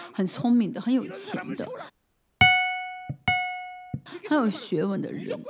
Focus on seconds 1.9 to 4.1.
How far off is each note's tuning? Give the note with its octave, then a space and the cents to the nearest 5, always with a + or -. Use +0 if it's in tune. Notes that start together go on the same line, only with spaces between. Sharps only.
F#5 -10
F#5 -25